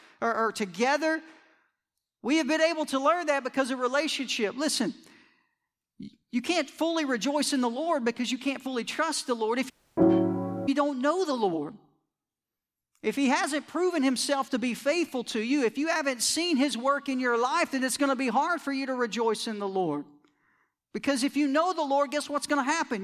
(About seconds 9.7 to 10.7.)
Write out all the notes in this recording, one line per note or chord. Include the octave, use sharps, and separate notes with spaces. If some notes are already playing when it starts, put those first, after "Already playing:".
A2 F#3 C#4 E4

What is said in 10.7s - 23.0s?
you don't know the Lord. If he hasn't proven himself to be faithful to you, if you haven't seen his work in your life, then it's going to be hard for you to rejoice in the Lord. Because if you know the Lord, guess what's going to happen?